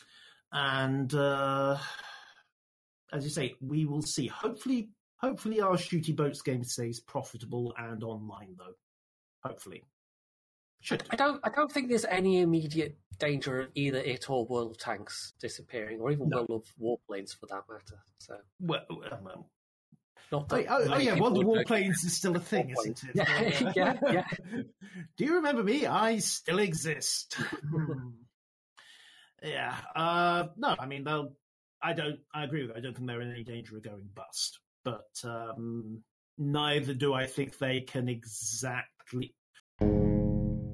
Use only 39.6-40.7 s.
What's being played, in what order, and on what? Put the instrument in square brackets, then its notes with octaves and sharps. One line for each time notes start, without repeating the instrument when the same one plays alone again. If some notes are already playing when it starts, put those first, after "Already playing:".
[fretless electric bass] F1 G#2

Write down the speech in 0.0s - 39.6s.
And uh, as you say, we will see. Hopefully, hopefully our shooty boats game stays profitable and online, though. Hopefully, should. I don't. I don't think there's any immediate danger of either it or World of Tanks disappearing, or even No. World of Warplanes for that matter. So, Well, well, not Oh, that oh, oh yeah, people World of would. Warplanes is still a thing, isn't it? Yeah, yeah, yeah. Do you remember me? I still exist. Yeah. Uh, no, I mean, they'll. I don't. I agree with. You. I don't think they're in any danger of going bust. But um, neither do I think they can exactly.